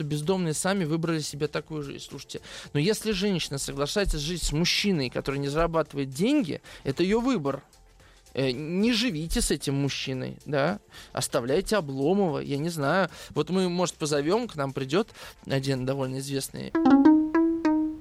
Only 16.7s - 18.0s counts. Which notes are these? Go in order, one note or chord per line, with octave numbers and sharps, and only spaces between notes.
E4
C4
C#4
D#4
E4
D#4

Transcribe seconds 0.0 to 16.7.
бездомные сами выбрали себе такую жизнь. Слушайте, но если женщина соглашается жить с мужчиной, который не зарабатывает деньги, это ее выбор. Э, не живите с этим мужчиной, да, оставляйте Обломова, я не знаю. Вот мы, может, позовем, к нам придет один довольно известный